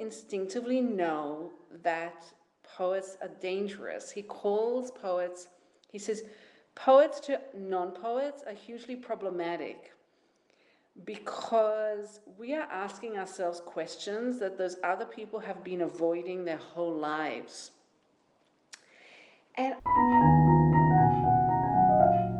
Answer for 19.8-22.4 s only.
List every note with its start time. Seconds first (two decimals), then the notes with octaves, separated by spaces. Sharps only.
19.86 B5
19.95 B3 A#5
20.12 A#5
20.21 D#2 G#5
20.47 F3 A#5
20.72 C#3 A#5
20.91 F#5
20.98 B2 G#5
21.23 B2 F#5
21.48 C#4 A#5
21.63 G#5
21.74 F#3 F#5
21.89 D#5
21.99 A#2 F5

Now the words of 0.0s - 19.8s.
instinctively know that poets are dangerous. He calls poets, he says, poets to non poets are hugely problematic because we are asking ourselves questions that those other people have been avoiding their whole lives. And